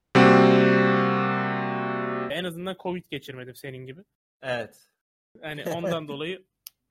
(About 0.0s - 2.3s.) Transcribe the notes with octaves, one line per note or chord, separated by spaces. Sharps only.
C3 G3 A#3 C4 F#4